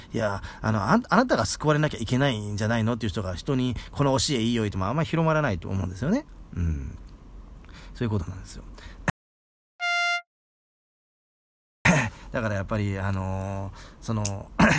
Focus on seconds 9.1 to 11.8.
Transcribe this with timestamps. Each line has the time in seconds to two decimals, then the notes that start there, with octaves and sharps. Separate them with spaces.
9.82 F5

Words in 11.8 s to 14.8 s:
だからやっぱり、あのー、その